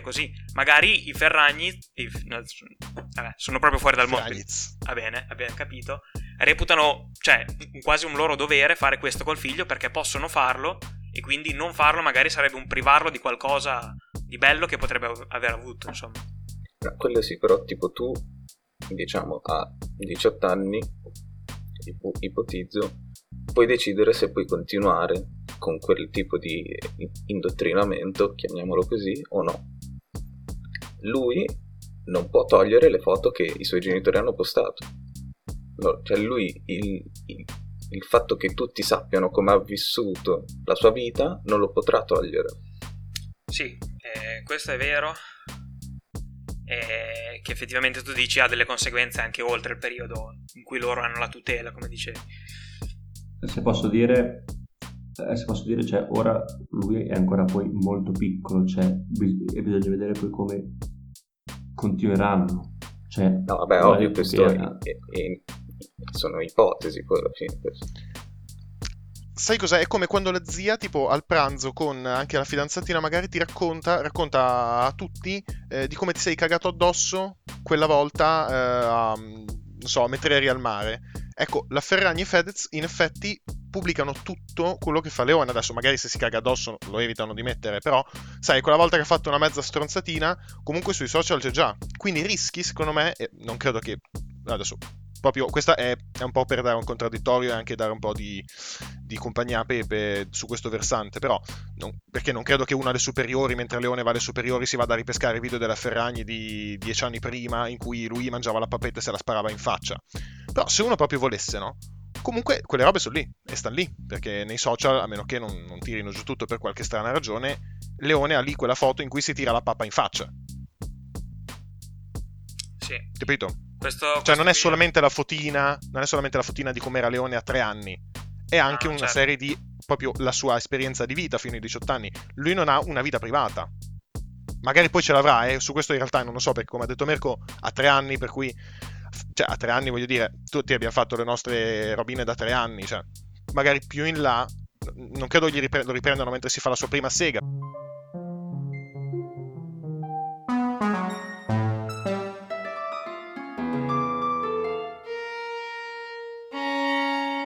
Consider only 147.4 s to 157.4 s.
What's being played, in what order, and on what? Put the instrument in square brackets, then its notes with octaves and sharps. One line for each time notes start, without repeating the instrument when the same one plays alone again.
[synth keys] C#3
C6
D5
F3
C#3
C7
C#3
F4
C3
E3
D#3
G5
[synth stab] B3
G#3
F#3
A#6
A2
E6
G3
[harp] E5
D5
D6
D#6
F4
C#4
E2
C#3
D6
D6
A4
F5
[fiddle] A#4
C#4 A#5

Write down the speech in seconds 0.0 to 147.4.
è così. Magari i Ferragni, i- no, vabbè, sono proprio fuori dal mondo. Va bene, abbiamo capito. Reputano, cioè, quasi un loro dovere fare questo col figlio perché possono farlo e quindi non farlo magari sarebbe un privarlo di qualcosa di bello che potrebbe av- aver avuto, insomma. No, quello sì, però tipo tu, diciamo, a 18 anni, ipo- ipotizzo, puoi decidere se puoi continuare con quel tipo di indottrinamento, chiamiamolo così, o no. Lui non può togliere le foto che i suoi genitori hanno postato. No, cioè lui, il, il- il fatto che tutti sappiano come ha vissuto la sua vita, non lo potrà togliere. Sì, eh, questo è vero. E che effettivamente tu dici ha delle conseguenze anche oltre il periodo in cui loro hanno la tutela, come dicevi. Se posso dire, eh, se posso dire, cioè, ora lui è ancora poi molto piccolo, cioè, bis- e bisogna vedere poi come continueranno. Cioè, No, vabbè, va ovvio, detto questo che- è- è- è- sono ipotesi poi alla fine. questo. Sai cos'è? È come quando la zia, tipo al pranzo con anche la fidanzatina, magari ti racconta, racconta a tutti eh, di come ti sei cagato addosso quella volta eh, a, non so, a Metreria al mare. Ecco, la Ferragni e Fedez in effetti pubblicano tutto quello che fa Leone. Adesso magari se si caga addosso lo evitano di mettere, però sai, quella volta che ha fatto una mezza stronzatina, comunque sui social c'è già. Quindi rischi, secondo me, e non credo che... Adesso, proprio, questa è, è un po' per dare un contraddittorio e anche dare un po' di, di compagnia a Pepe su questo versante, però non- perché non credo che una alle superiori, mentre Leone va alle superiori, si vada a ripescare i video della Ferragni di dieci anni prima in cui lui mangiava la papetta e se la sparava in faccia. Però se uno proprio volesse, no? Comunque quelle robe sono lì e stanno lì, perché nei social, a meno che non, non tirino giù tutto per qualche strana ragione, Leone ha lì quella foto in cui si tira la pappa in faccia, Sì. capito? Questo, Cioè questo non è solamente la fotina, non è solamente la fotina di com'era Leone a tre anni, è anche Ah, una certo. serie di proprio la sua esperienza di vita fino ai 18 anni. Lui non ha una vita privata. Magari poi ce l'avrà, eh, su questo in realtà non lo so, perché come ha detto Mirko, ha tre anni, per cui... Cioè, a tre anni voglio dire, tutti abbiamo fatto le nostre robine da tre anni, cioè, magari più in là, non credo gli ripre- lo riprendano mentre si fa la sua prima sega,